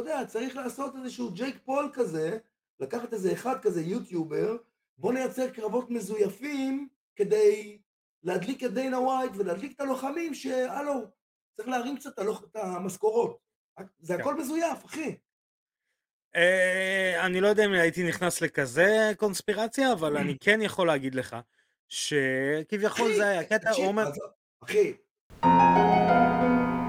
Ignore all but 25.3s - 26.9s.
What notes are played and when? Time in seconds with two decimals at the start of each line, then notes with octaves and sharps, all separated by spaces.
25.43 F2 A#5
25.59 G#5
25.75 G#3 F#5
25.92 F#5
26.08 B3 F5
26.41 B3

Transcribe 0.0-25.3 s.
יודע, צריך לעשות איזשהו ג'ייק פול כזה, לקחת איזה אחד כזה יוטיובר, בוא נייצר קרבות מזויפים כדי להדליק את דיינה ווייט ולהדליק את הלוחמים שהלו, צריך להרים קצת את המשכורות. זה כן. הכל מזויף, אחי. אה, אני לא יודע אם הייתי נכנס לכזה קונספירציה, אבל אני כן יכול להגיד לך שכביכול זה היה קטע, אומר... אחי,